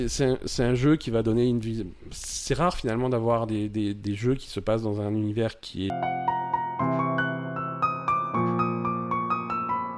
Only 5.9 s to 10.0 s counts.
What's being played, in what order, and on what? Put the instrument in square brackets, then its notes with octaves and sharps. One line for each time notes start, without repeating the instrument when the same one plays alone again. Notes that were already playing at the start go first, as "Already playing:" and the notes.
Already playing: [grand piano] C3 F3 F5 F#5
F#5
A#5
A#5
C3 E3 C6
C#6
F#6
E6
D#6
D6
A#2 F3 C#6
D#6
D6
C#6
D#6
E6
B5